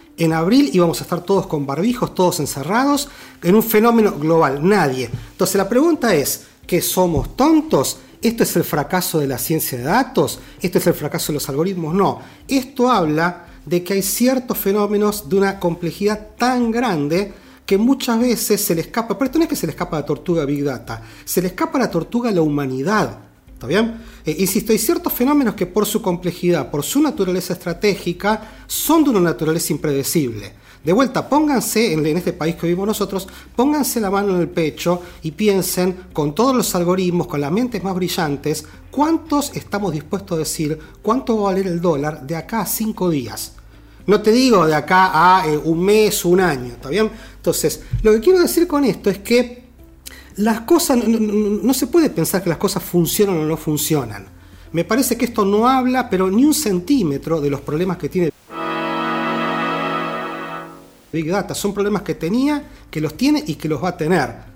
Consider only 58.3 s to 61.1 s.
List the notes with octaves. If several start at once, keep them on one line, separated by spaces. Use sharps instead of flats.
E3 A#3 C#4 F#4 D#5 E5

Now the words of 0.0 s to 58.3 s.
En abril íbamos a estar todos con barbijos, todos encerrados, en un fenómeno global. Nadie. Entonces la pregunta es, ¿qué somos tontos? ¿Esto es el fracaso de la ciencia de datos? ¿Esto es el fracaso de los algoritmos? No. Esto habla de que hay ciertos fenómenos de una complejidad tan grande que muchas veces se le escapa, pero esto no es que se le escapa a la tortuga Big Data, se le escapa a la tortuga a la humanidad. ¿Está bien? Eh, insisto, hay ciertos fenómenos que por su complejidad, por su naturaleza estratégica, son de una naturaleza impredecible. De vuelta, pónganse en, este país que vivimos nosotros, pónganse la mano en el pecho y piensen con todos los algoritmos, con las mentes más brillantes, cuántos estamos dispuestos a decir cuánto va a valer el dólar de acá a cinco días. No te digo de acá a eh, un mes, un año, ¿está bien? Entonces, lo que quiero decir con esto es que las cosas, no, se puede pensar que las cosas funcionan o no funcionan. Me parece que esto no habla, pero ni un centímetro de los problemas que tiene